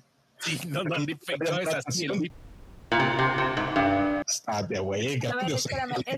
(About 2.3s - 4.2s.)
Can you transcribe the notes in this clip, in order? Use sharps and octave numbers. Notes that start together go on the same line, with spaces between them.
A#2
C3
C3
C3
G#2
G2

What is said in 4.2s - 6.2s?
Ah, de güey,